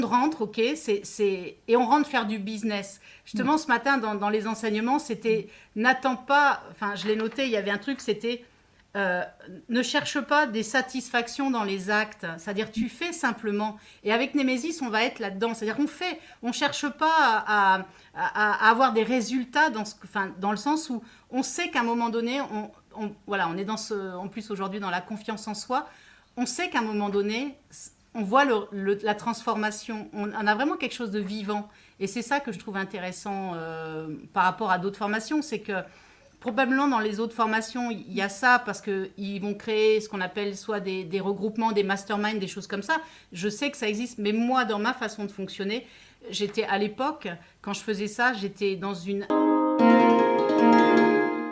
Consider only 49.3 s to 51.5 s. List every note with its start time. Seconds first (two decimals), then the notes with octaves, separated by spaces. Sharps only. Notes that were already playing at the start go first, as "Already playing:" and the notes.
Already playing: C4 D#4 G#4
49.79 A#3 C4
49.90 F4
49.99 A#4
50.10 A#4
50.19 G#4
50.38 G#4
50.49 D#4
50.58 A#3 G#4
50.72 G#4
50.78 F4
50.97 G#4